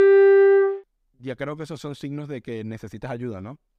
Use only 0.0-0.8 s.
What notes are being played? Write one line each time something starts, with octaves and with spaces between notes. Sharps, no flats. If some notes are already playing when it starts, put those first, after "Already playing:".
Already playing: G4